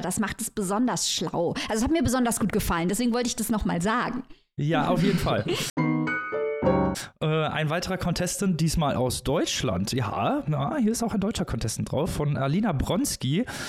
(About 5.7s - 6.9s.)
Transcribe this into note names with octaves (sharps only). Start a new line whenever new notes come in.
D#3 B3 B5 C7
D#6 F#6 C#7
A4 D5
C#2 F#2 D#4 G4 C#5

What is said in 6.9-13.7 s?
äh, ein weiterer Contestant, diesmal aus Deutschland. Ja, ja, hier ist auch ein deutscher Contestant drauf, von Alina Bronski.